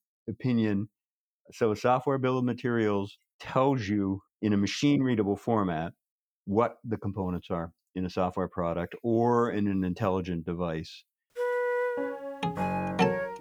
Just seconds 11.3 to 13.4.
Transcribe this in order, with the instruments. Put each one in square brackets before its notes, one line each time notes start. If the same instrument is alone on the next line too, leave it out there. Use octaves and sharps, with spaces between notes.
[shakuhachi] B4
[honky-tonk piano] C#4
[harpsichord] G#4
[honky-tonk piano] F#1 [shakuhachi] G#5
[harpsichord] F#3 A4 A5 [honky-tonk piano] A#4 [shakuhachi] C#5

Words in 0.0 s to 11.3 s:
opinion, so a software bill of materials tells you in a machine readable format what the components are in a software product or in an intelligent device.